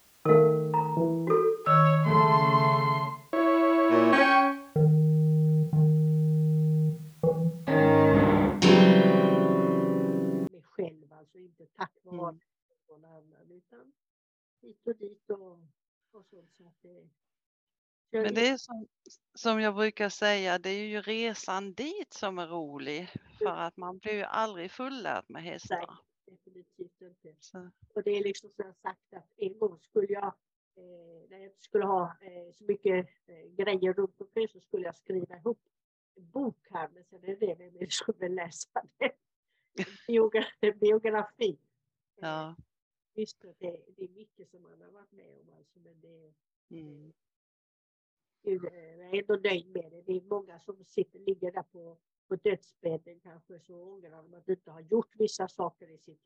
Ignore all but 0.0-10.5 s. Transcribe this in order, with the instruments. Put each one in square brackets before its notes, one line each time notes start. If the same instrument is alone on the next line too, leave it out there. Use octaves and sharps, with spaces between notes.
[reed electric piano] D#3 A3 [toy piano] A#4 F5
[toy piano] A#5
[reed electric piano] E3
[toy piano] F#4 A4
[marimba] D#3 E6 [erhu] C#5
[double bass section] C#3 A3 [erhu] C6
[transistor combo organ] E4 C#5
[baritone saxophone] A#2
[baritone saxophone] C#4 [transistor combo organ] G5 C#6
[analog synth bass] D#3
D#3
E3
[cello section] G#2 D#3 [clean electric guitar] C#4
[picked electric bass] C#2 G2
[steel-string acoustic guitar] C#3 E3 F#3 G3 C4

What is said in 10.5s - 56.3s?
mig själv, alltså inte tack vare Mm. någon annan utan hit och dit och, och sånt. Så att det, jag Men det är som, som jag brukar säga, det är ju resan dit som är rolig. För att man blir ju aldrig fullärd med hästar. Definitivt inte. Så, Och det är liksom som jag sagt att en gång skulle jag, eh, när jag inte skulle ha eh, så mycket eh, grejer runt omkring så skulle jag skriva ihop en bok här, men sen är det vem det som vill läsa det? En biogra- en biografi. Eh, ja. Visst, det, det är mycket som man har varit med om alltså, men det, Mm. Eh, jag är ändå nöjd med det. Det är många som sitter, ligger där på, på dödsbädden kanske så ångrar de att de inte har gjort vissa saker i sitt